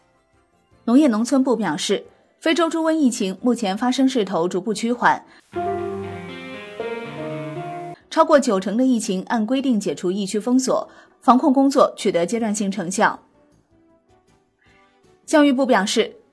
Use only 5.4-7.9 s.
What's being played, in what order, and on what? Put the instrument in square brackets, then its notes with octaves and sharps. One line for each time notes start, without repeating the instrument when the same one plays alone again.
[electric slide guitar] G2 [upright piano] F4
[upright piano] G4
[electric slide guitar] G2
F3
C4
G#3
[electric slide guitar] A#3 [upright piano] A#4
[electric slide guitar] D3
[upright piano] D#4
[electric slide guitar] D3
[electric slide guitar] D#3 [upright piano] F4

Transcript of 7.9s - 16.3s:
超过九成的疫情按规定解除疫区封锁，防控工作取得阶段性成效。教育部表示，